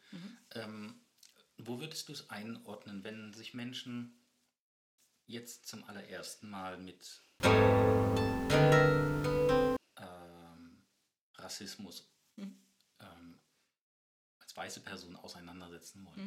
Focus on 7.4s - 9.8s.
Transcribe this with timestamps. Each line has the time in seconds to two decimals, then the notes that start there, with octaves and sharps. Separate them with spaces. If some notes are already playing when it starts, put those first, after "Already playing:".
7.43 F2 G#2 G3 A3 B3 C#5
8.16 A5
8.50 D3 D#3 B3 D4
8.72 A#4 E5 A#5
9.24 B3
9.49 C4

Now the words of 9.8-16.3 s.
ähm, Rassismus mhm. ähm, als weiße Person auseinandersetzen wollen?